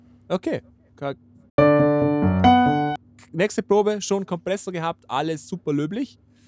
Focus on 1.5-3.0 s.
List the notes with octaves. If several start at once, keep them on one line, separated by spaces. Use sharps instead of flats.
D3 D5
D3
D3
F#2
B3 F#5
D3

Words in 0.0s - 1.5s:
Okay. Ka-